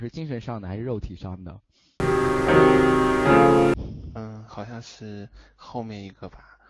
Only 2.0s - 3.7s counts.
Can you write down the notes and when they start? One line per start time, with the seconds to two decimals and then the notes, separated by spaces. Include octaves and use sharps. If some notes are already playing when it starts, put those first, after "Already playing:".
Already playing: F2 C3 D#3 F#3
2.47 F2 C3 D#3 F#3
3.25 C#3 F3 A3